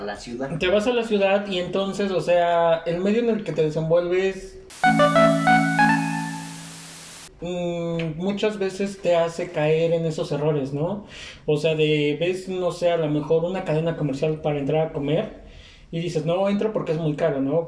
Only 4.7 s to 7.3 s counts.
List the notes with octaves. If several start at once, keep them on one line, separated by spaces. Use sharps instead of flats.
E3 A3 C#4 F#5
D5
E3 A3 C#4 E5
E3 A3 C#4 F#5
E3 A3 C#4 G#5
A5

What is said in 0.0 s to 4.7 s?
la ciudad. Te vas a la ciudad y entonces, o sea, el medio en el que te desenvuelves